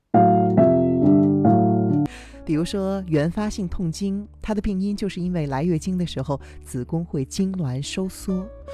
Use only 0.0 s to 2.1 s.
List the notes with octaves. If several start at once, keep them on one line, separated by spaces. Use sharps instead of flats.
A2 F#3 F5
F2 C3 F3 E5
G2 D3 G3
A2 F#3 F5
D3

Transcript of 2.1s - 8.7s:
比如说原发性痛经，它的病因就是因为来月经的时候子宫会痉挛收缩，